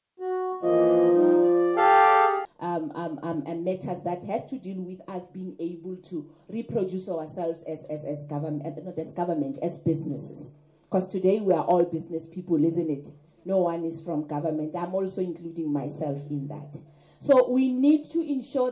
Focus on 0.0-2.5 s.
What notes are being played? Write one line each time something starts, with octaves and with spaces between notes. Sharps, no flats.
F#4
E3 F3 A#3 D#5
G3 D#4
D5
G4 A4 F5
G#4